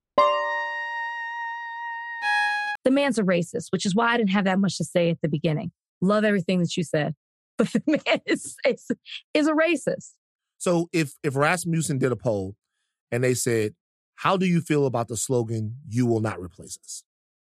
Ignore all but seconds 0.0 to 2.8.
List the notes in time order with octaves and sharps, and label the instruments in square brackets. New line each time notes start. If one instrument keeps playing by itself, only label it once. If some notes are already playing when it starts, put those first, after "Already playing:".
[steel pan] D5 C6 [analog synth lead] A#5
[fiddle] G#5